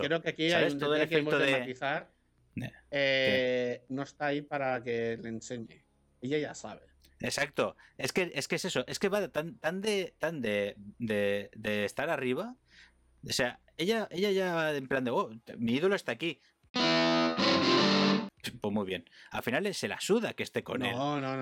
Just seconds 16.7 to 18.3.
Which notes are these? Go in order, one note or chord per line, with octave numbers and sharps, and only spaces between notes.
B3 E4
F#2 A#3 C4 C#4 E4 C#5
C3 C4 E4 F4 G4
G3 A#3 D4 A4 D5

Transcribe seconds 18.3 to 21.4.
Pues muy bien. Al final se la suda que esté con él. No, no, no.